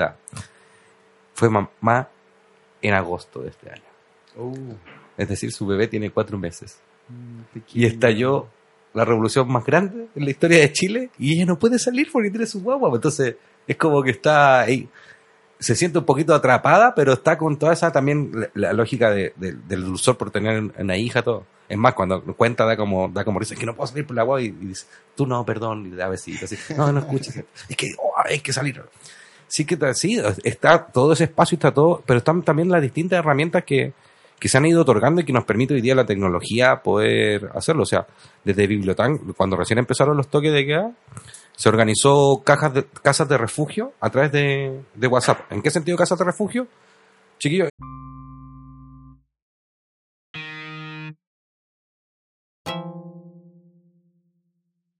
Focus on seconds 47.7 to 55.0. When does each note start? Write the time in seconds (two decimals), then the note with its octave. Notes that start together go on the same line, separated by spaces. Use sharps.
47.79 A#1 C#3 C4 C6 D6
50.35 D#3
52.66 E3 F3 E5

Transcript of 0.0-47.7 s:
edad. Fue mamá en agosto de este año. Oh, Es decir, su bebé tiene cuatro meses. mm, Y estalló la revolución más grande en la historia de Chile y ella no puede salir porque tiene su guagua. Entonces es como que está ahí. Se siente un poquito atrapada, pero está con toda esa también la, la lógica de- de- del dulzor por tener una hija, todo. Es más, cuando cuenta da como, da como risa, es que no puedo salir por la guagua y, y dice, tú no, perdón, y le da besitos. Así, no, no escuches. Es que oh, hay que salir. Sí que sí, está todo ese espacio, está todo, pero están también las distintas herramientas que, que se han ido otorgando y que nos permite hoy día la tecnología poder hacerlo. O sea, desde Bibliotan, cuando recién empezaron los toques de queda, se organizó cajas de, casas de refugio a través de, de WhatsApp. ¿En qué sentido casas de refugio? Chiquillos,